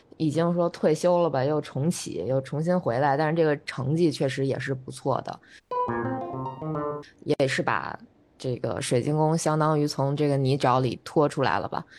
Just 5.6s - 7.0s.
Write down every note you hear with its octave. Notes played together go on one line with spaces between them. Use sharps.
B4
A#2
C4
F4
C3
A#5
D#3
D3